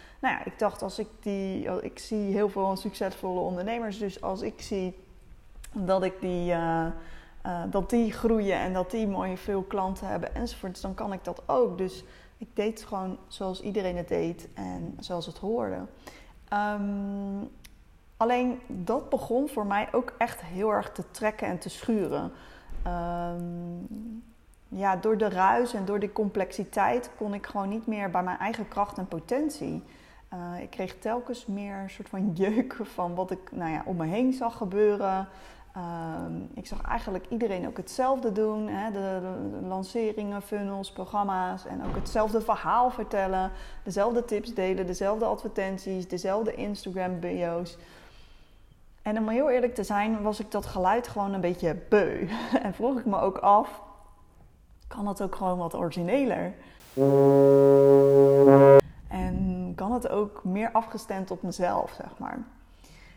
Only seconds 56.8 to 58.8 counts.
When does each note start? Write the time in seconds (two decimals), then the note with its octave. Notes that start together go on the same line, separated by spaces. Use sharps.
56.98 C#3
58.46 C#3